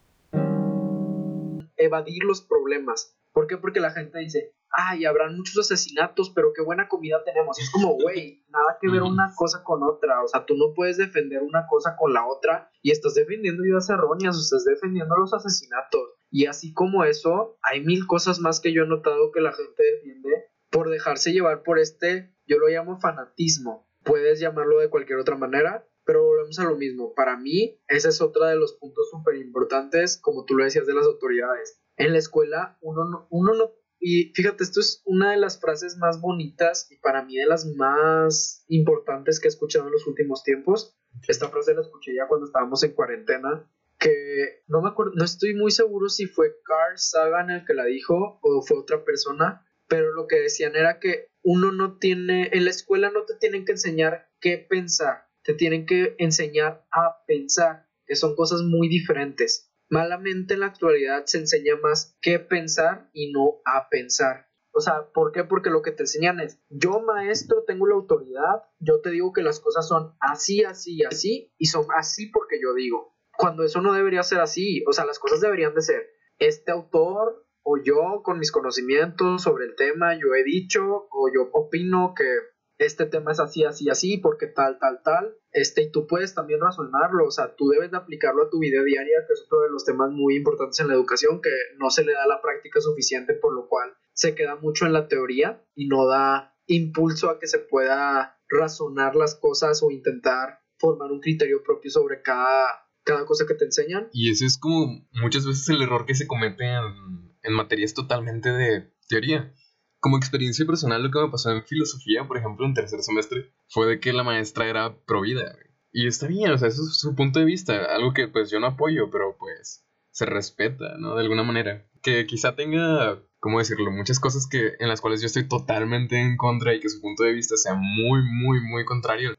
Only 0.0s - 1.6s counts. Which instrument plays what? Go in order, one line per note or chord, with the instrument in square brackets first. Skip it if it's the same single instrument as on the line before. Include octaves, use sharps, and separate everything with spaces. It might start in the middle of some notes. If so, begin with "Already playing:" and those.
[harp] D#3 F#3 G3 C4 C#4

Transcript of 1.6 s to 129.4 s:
evadir los problemas. ¿Por qué? Porque la gente dice, ay, habrán muchos asesinatos, pero qué buena comida tenemos. Y es como, güey, nada que ver una cosa con otra. O sea, tú no puedes defender una cosa con la otra y estás defendiendo ideas erróneas, o estás defendiendo los asesinatos. Y así como eso, hay mil cosas más que yo he notado que la gente defiende por dejarse llevar por este, yo lo llamo fanatismo. Puedes llamarlo de cualquier otra manera, pero volvemos a lo mismo. Para mí, ese es otro de los puntos súper importantes, como tú lo decías, de las autoridades. En la escuela, uno uno no y fíjate, esto es una de las frases más bonitas y para mí de las más importantes que he escuchado en los últimos tiempos. Esta frase la escuché ya cuando estábamos en cuarentena, que no me acuerdo, no estoy muy seguro si fue Carl Sagan el que la dijo o fue otra persona, pero lo que decían era que uno no tiene, en la escuela no te tienen que enseñar qué pensar, te tienen que enseñar a pensar, que son cosas muy diferentes. Malamente en la actualidad se enseña más qué pensar y no a pensar. O sea, ¿por qué? Porque lo que te enseñan es, yo maestro tengo la autoridad, yo te digo que las cosas son así, así así, y son así porque yo digo. Cuando eso no debería ser así, o sea, las cosas deberían de ser, este autor o yo con mis conocimientos sobre el tema, yo he dicho o yo opino que este tema es así, así, así, porque tal, tal, tal, este, y tú puedes también razonarlo, o sea, tú debes de aplicarlo a tu vida diaria, que es otro de los temas muy importantes en la educación, que no se le da la práctica suficiente, por lo cual se queda mucho en la teoría y no da impulso a que se pueda razonar las cosas o intentar formar un criterio propio sobre cada, cada cosa que te enseñan. Y ese es como muchas veces el error que se comete en, en materias totalmente de teoría como experiencia personal, lo que me pasó en filosofía, por ejemplo, en tercer semestre, fue de que la maestra era provida. Y está bien, o sea, eso es su punto de vista, algo que pues yo no apoyo, pero pues se respeta, ¿no? De alguna manera. Que quizá tenga, ¿cómo decirlo? Muchas cosas que en las cuales yo estoy totalmente en contra y que su punto de vista sea muy, muy, muy contrario.